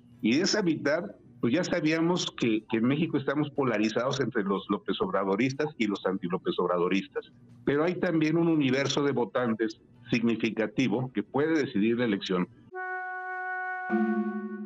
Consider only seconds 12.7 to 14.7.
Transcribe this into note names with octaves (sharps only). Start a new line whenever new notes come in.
F#4
G#3 A3 F4